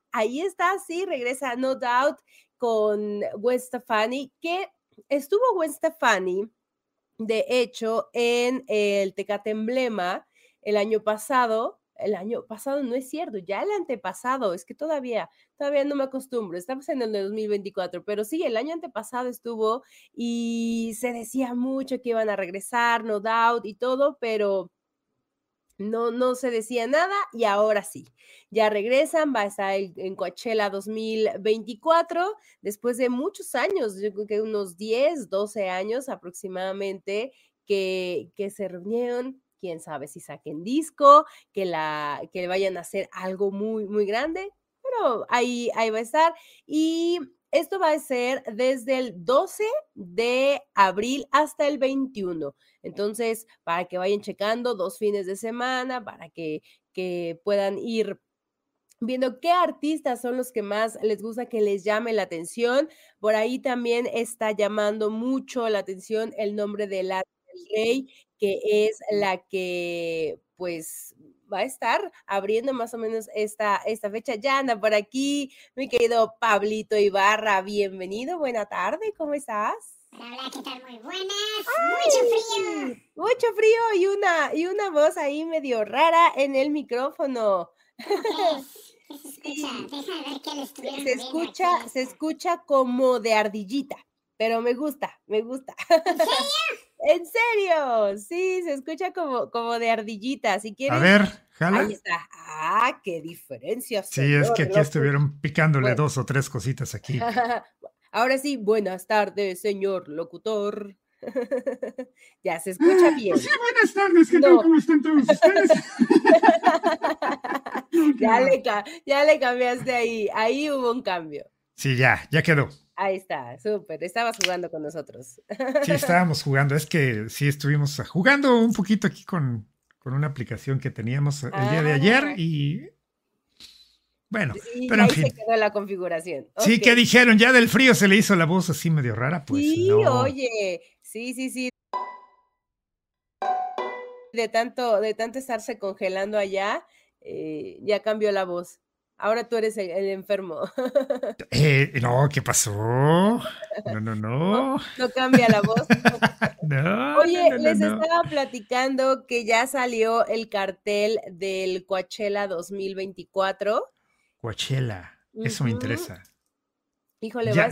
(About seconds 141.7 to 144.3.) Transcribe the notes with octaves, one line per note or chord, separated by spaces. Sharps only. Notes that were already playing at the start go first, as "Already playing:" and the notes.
B5
F#5 G5
A#4 B4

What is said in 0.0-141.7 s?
ahí está, sí, regresa No Doubt con Gwen Stefani, que estuvo Gwen Stefani, de hecho, en el Tecate Emblema el año pasado, el año pasado no es cierto, ya el antepasado, es que todavía, todavía no me acostumbro, estamos en el 2024, pero sí, el año antepasado estuvo y se decía mucho que iban a regresar, no doubt y todo, pero no, no se decía nada y ahora sí, ya regresan, va a estar en Coachella 2024, después de muchos años, yo creo que unos 10, 12 años aproximadamente que, que se reunieron quién sabe si saquen disco, que, la, que vayan a hacer algo muy, muy grande, pero ahí, ahí va a estar. Y esto va a ser desde el 12 de abril hasta el 21. Entonces, para que vayan checando dos fines de semana, para que, que puedan ir viendo qué artistas son los que más les gusta que les llame la atención. Por ahí también está llamando mucho la atención el nombre de la Rey, que es la que pues va a estar abriendo más o menos esta, esta fecha. Ya anda por aquí, mi querido Pablito Ibarra, bienvenido, buena tarde, ¿cómo estás? Hola, ¿qué tal? Muy buenas. Ay, mucho frío. Mucho frío y una, y una voz ahí medio rara en el micrófono. Sí. Se, se escucha, se escucha como de ardillita, pero me gusta, me gusta. ¿En serio? ¿En serio? Sí, se escucha como, como de ardillita. Si quieres. A ver, jala. Ahí está. Ah, qué diferencia. Sí, es que aquí estuvieron picándole bueno. dos o tres cositas aquí. Ahora sí, buenas tardes, señor locutor. ya se escucha bien. Sí, buenas tardes, ¿qué no. tal? ¿Cómo están todos ustedes? ya, le, ya le cambiaste ahí. Ahí hubo un cambio. Sí, ya, ya quedó. Ahí está, súper. Estabas jugando con nosotros. Sí, estábamos jugando. Es que sí estuvimos jugando un poquito aquí con, con una aplicación que teníamos el día de ayer Ah. y bueno, pero en ahí fin. se quedó la configuración. Sí, que dijeron, ya del frío se le hizo la voz así medio rara, pues sí, no. oye, sí, sí, sí,